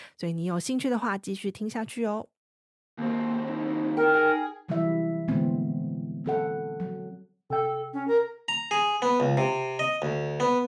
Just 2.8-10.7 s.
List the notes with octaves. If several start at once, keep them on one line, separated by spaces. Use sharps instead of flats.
D#2 A#3 C4
D#4 E4
E4 A#4 G5
G#4 G5
C3 E3 F#3 G3 E4 E5
A#2 D3 E3 G#3 B3 C4
F#3 C4 A4 F#5
F#3
C3 A4 G5
C#4
A#4
A#5
G#4
B3
C#2
C3
D#5
D2
B3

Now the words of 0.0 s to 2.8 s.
所以你有兴趣的话，继续听下去哦。